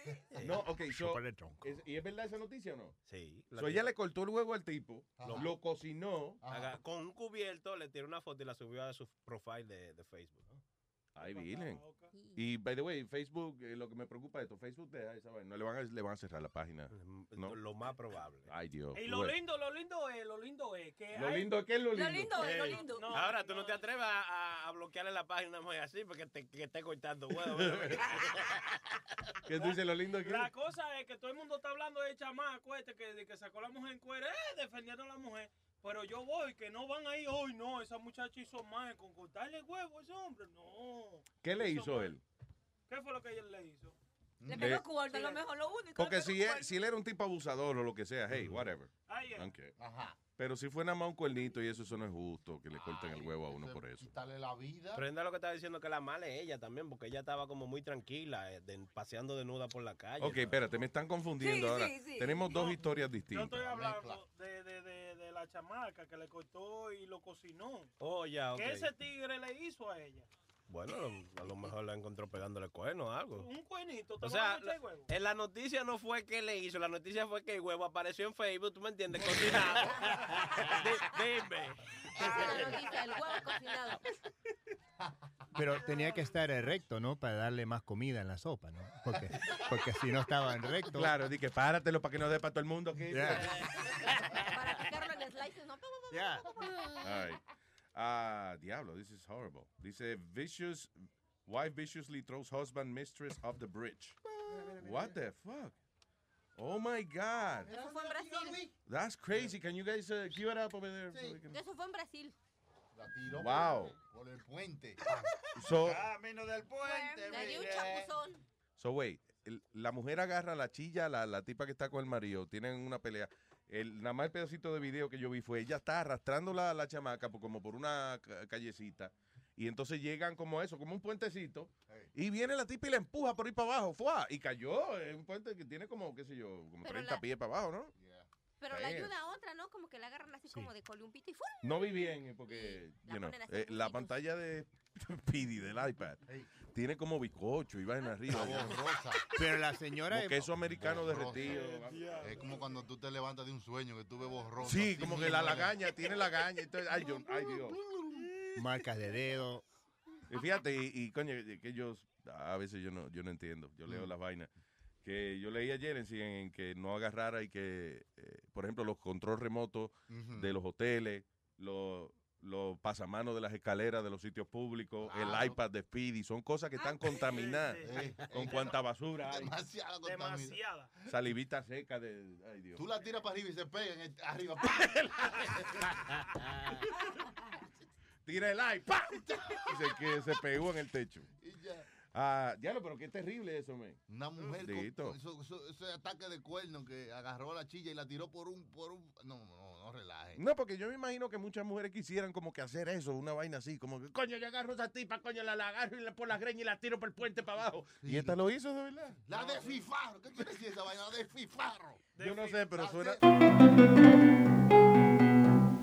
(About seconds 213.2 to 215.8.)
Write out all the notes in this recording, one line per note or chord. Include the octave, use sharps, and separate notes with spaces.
B2 F4
E4
C2
C4
C2
B3
B2 D4
C4
D4
B2
C2
C2 G#4
B2
B2
C2